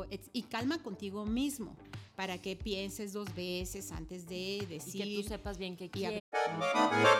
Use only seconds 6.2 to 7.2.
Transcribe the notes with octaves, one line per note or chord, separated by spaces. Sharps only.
A4 A#4 D5 D#5 F#5 G#5
G#2 E3
C#5 D#5 F5 D6
D#3 A3 B3 D4 B5 D#6
A2 B3 G#4 A#4 F#5 G#5
A4 C5 C#5 D#5 D6 F6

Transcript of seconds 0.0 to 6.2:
y calma contigo mismo para que pienses dos veces antes de decir. Y que tú sepas bien qué quieres.